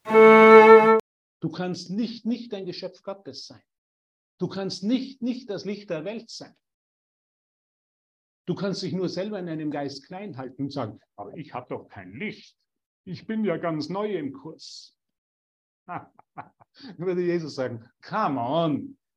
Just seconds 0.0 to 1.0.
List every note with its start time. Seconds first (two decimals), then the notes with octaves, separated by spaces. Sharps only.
0.10 A3 A4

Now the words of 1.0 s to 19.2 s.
Du kannst nicht nicht ein Geschöpf Gottes sein. Du kannst nicht nicht das Licht der Welt sein. Du kannst dich nur selber in deinem Geist klein halten und sagen, aber ich habe doch kein Licht. Ich bin ja ganz neu im Kurs. würde Jesus sagen, come on,